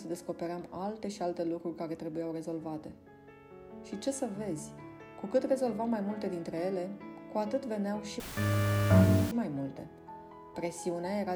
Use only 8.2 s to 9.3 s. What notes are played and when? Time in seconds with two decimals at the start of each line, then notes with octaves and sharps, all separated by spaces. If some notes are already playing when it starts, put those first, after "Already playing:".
8.37 G#2 D5
8.91 G2 A#2 F#3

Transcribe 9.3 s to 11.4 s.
mai multe. Presiunea era